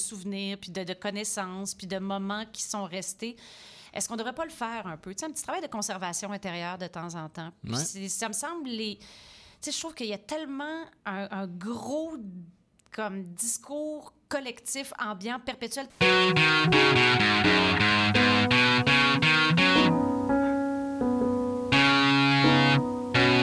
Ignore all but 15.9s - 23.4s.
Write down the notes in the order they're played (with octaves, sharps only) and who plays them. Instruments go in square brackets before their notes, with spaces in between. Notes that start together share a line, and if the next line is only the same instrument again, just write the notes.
[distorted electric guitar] F#3 [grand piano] F#4 B4
[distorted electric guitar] D#3
[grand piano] F#4
[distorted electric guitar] C#3 [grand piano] D#4 G#4
[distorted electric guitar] B2
G#2
[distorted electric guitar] F#2 [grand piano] D#4 G#4
[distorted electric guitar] G#2
[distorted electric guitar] G#2 [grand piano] B3
[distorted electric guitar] B2
[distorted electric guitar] C#3 [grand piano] B3
[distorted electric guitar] D#3
[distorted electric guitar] F#3 [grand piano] C#4
[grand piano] B3 D#4
C#4
C#4
B3
B3
[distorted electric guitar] C#3 [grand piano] C#4
[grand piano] B3 D#4
[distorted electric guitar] B2 [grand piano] C#4 F#4